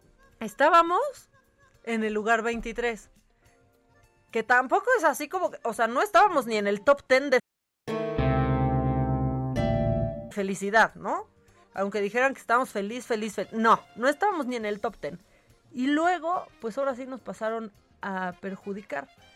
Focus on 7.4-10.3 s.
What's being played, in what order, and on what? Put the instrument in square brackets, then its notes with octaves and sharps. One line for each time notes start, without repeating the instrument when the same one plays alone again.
[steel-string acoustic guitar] D#3 A3 E4
[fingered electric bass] C#2 [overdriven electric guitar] C3
[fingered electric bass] A1 D2 A#2 [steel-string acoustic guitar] D5 E5 G5